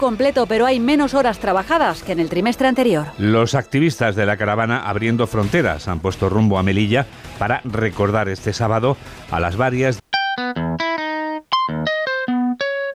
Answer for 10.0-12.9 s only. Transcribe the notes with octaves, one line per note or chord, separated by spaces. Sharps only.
G5
B3
E2
E4
D#4
C6
D#2
D#5
C5
B3
C#5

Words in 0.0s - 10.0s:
completo, pero hay menos horas trabajadas que en el trimestre anterior. Los activistas de la caravana Abriendo Fronteras han puesto rumbo a Melilla para recordar este sábado a las varias